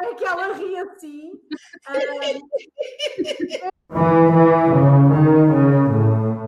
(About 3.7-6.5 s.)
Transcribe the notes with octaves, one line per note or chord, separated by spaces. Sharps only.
E3
E3
C#3
D#3
C#3
A2